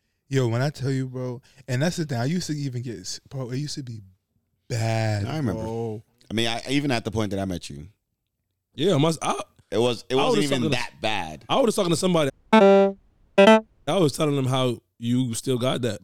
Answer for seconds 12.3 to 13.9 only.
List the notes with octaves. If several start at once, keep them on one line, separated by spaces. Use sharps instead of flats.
A3
G3
G3
A3